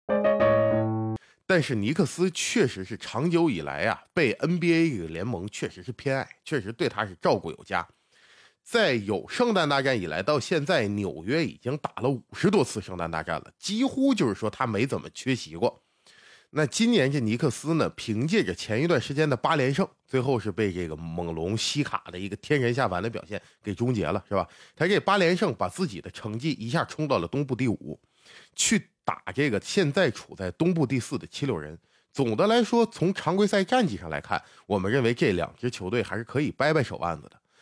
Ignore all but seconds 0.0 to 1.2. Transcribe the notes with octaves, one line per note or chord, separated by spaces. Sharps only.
G#3 C5 D5
C#5 D#5
A2 C#5 D#5
A2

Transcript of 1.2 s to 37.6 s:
但是尼克斯确实是长久以来啊，被 NBA 这个联盟确实是偏爱，确实对他是照顾有加。在有圣诞大战以来到现在，纽约已经打了五十多次圣诞大战了，几乎就是说他没怎么缺席过。那今年这尼克斯呢，凭借着前一段时间的八连胜，最后是被这个猛龙西卡的一个天神下凡的表现给终结了，是吧？他这八连胜把自己的成绩一下冲到了东部第五，去打这个现在处在东部第四的七六人。总的来说，从常规赛战绩上来看，我们认为这两支球队还是可以掰掰手腕子的。